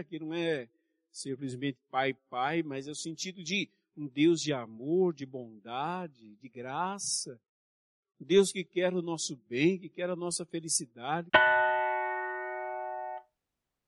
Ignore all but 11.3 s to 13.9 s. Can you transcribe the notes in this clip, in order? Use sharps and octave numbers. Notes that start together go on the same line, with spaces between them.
F#4 D#5 A5 B5 F#6